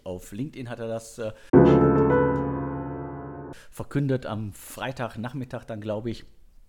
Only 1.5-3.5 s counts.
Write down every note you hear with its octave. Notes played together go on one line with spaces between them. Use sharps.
D2 C#3 F3 G#3 B4
A4
A4
A4
B4